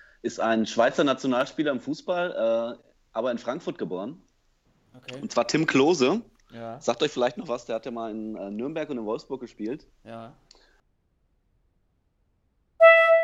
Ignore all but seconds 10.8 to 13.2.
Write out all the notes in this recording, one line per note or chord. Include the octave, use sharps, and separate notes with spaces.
E5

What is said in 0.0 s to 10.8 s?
ist ein Schweizer Nationalspieler im Fußball, äh, aber in Frankfurt geboren. Okay. Und zwar Tim Klose. Ja, Sagt euch vielleicht noch was, der hat ja mal in äh, Nürnberg und in Wolfsburg gespielt. ja.